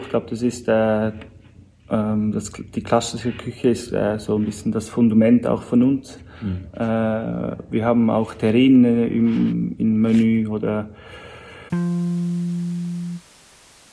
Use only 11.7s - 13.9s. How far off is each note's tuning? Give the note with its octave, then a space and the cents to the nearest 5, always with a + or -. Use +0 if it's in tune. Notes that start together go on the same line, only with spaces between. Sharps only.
F3 -10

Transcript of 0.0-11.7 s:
Ich glaube, das ist äh, ähm, das, die klassische Küche ist äh, so ein bisschen das Fundament auch von uns. Mhm. Äh, wir haben auch Terrine im, im Menü oder